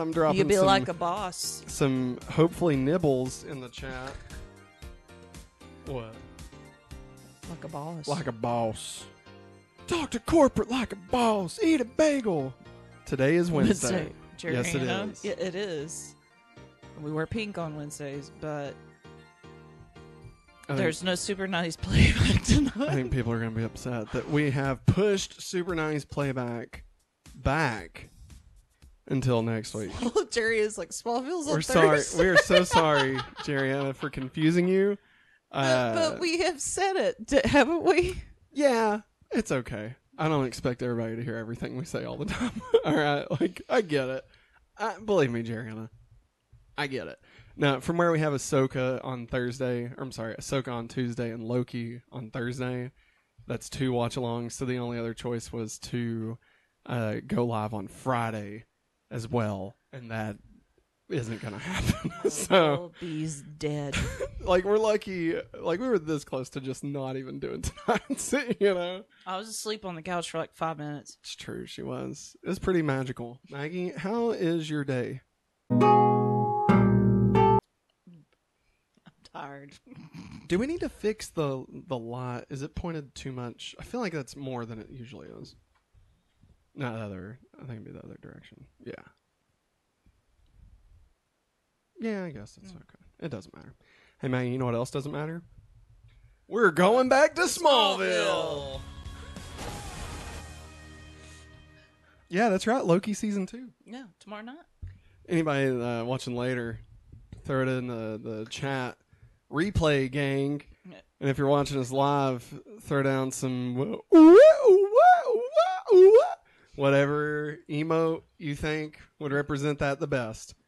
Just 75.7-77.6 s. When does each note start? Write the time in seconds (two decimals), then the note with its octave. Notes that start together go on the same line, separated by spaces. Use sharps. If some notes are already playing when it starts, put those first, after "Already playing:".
Already playing: B2 G#3 B3 D#4
75.81 F#4 G#4
76.69 B1 A#2 G3
77.35 G4 A4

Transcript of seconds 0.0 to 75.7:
I'm dropping You'd be some, like a boss. some hopefully nibbles in the chat. What? Like a boss. like a boss. Talk to corporate like a boss. Eat a bagel. Today is Wednesday. Jerry Yes, it Anna. Yeah, it is. We wear pink on Wednesdays, but I think, there's no super nice playback tonight. I think people are going to be upset that we have pushed Super Nice Playback back until next week. Well, Jerry is like Smallville's on We're sorry. We are so sorry, Jerianna, for confusing you. Uh, but we have said it, haven't we? yeah, it's okay. I don't expect everybody to hear everything we say all the time. all right, like I get it. I, believe me, Jerianna, I get it. Now, from where we have Ahsoka on Thursday, or I'm sorry, Ahsoka on Tuesday and Loki on Thursday, that's two watch alongs. So the only other choice was to uh, go live on Friday as well, and that isn't going to happen. so, Bee's dead. like, we're lucky. Like, we were this close to just not even doing tonight. you know. I was asleep on the couch for like five minutes. It's true, she was. It was pretty magical. Maggie, how is your day?